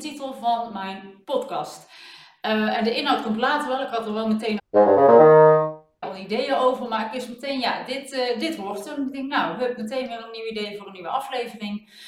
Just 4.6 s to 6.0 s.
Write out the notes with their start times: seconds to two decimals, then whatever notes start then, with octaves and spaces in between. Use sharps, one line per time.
4.74 G#2
4.85 G2
4.96 C#3
5.07 A#2
5.18 D#3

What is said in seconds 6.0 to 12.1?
al ideeën over. Maar ik wist meteen, ja, dit, uh, dit wordt hem. Ik denk, nou, we hebben meteen weer een nieuw idee voor een nieuwe aflevering.